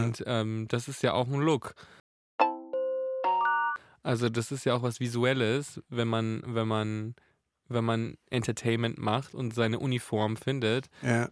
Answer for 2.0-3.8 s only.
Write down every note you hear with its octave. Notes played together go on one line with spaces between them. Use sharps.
C4 E4 A5
C5
F#3 A#5
D6 F#6